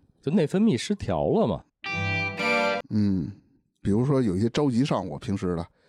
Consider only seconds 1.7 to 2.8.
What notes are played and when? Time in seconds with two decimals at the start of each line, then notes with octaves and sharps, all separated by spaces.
1.86 G2 E3 G4
2.39 G3 A#3 D4 B4 F5 D7